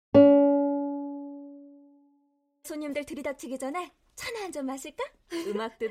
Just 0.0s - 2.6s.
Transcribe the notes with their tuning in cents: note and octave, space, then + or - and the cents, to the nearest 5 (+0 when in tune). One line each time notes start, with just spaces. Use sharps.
C#4 +40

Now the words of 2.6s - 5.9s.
손님들 들이닥치기 전에 차나 한잔 마실까? 음악도